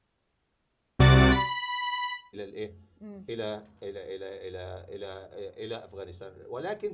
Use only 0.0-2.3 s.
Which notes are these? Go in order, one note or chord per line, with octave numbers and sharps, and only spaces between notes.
C2 C3 F#4 D5 D6 A6
B5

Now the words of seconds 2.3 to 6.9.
إلى الإيه؟ إلى إلى إلى إلى إلى إلى أفغانستان ولكن